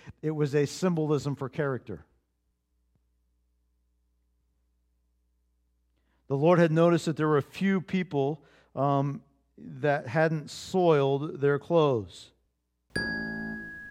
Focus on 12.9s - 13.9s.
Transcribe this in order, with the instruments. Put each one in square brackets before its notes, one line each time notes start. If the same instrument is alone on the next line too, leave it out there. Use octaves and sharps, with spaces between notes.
[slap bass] A1 [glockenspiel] G#6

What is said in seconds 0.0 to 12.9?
it was a symbolism for character. The Lord had noticed that there were a few people um, that hadn't soiled their clothes.